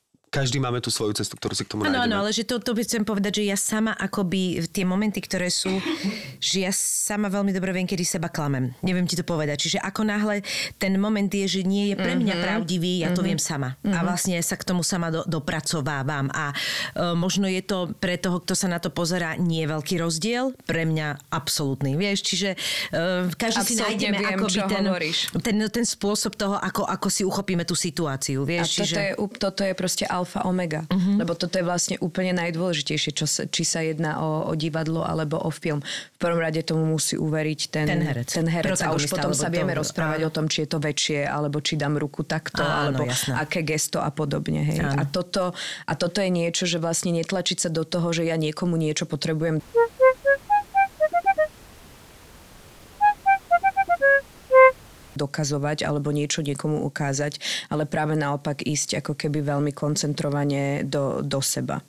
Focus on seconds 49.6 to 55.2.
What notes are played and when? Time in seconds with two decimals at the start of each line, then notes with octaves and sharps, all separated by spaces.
49.75 A#4
50.00 C5
50.25 C#5
50.50 G#5
50.75 G5
51.00 D#5
51.13 F5
51.26 G5
51.38 D#5
53.01 G#5
53.26 G5
53.51 F5
53.63 G5
53.76 G5
53.89 F5
54.01 C#5
54.51 C5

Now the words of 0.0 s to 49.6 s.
každý máme tú svoju cestu, ktorú si k tomu Áno, áno, ale že to, to by chcem povedať, že ja sama akoby tie momenty, ktoré sú, že ja sama veľmi dobre viem, kedy seba klamem. Neviem ti to povedať. Čiže ako náhle ten moment je, že nie je pre mňa mm-hmm. pravdivý, ja to mm-hmm. viem sama. Mm-hmm. A vlastne sa k tomu sama do, dopracovávam. A e, možno je to pre toho, kto sa na to pozerá, nie veľký rozdiel. Pre mňa absolútny. Vieš, čiže e, každý si nájdeme viem, akoby ten, ten, ten, spôsob toho, ako, ako si uchopíme tú situáciu. Vieš, a toto, čiže... je, toto je proste alfa omega. Uh-huh. Lebo toto je vlastne úplne najdôležitejšie, čo či sa jedná o, o divadlo alebo o film. V prvom rade tomu musí uveriť ten, ten herec. Ten herec. A už potom sa vieme to, rozprávať áno. o tom, či je to väčšie, alebo či dám ruku takto, áno, alebo jasné. aké gesto a podobne. Hej. A, toto, a toto je niečo, že vlastne netlačiť sa do toho, že ja niekomu niečo potrebujem